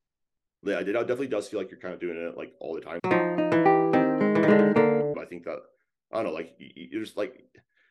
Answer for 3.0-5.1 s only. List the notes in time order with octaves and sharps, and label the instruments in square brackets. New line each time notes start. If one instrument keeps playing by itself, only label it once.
[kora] F#3
[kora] F3 [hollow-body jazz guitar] D#4
[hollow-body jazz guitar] D#4
[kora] E3
[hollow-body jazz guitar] G4
[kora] D#3 [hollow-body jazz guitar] C4
[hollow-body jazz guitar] G#3
[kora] E3
D#3
[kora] D3 [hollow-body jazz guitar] G#3
[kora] D#3
[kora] D3 [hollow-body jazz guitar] A#3